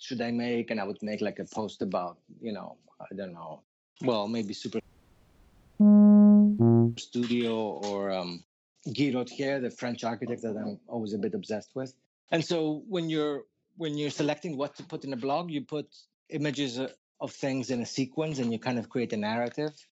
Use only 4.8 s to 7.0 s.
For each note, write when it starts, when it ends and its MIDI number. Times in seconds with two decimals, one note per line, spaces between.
5.80 6.54 56
6.60 6.84 46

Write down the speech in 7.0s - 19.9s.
Studio or um, Guy the French architect that I'm always a bit obsessed with. And so when you're when you're selecting what to put in a blog, you put images of things in a sequence and you kind of create a narrative.